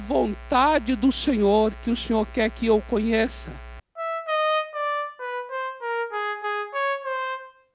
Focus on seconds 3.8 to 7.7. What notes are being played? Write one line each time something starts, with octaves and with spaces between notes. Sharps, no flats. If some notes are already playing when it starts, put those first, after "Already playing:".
E5
D#5
D5
B4
C5
A#4
G#4
G#4
C#5
C5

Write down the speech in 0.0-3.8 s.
vontade do Senhor que o Senhor quer que eu conheça?